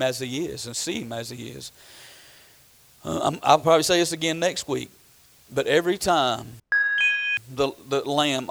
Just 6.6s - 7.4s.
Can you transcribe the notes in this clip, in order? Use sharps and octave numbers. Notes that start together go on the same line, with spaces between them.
G#6
D#7 G7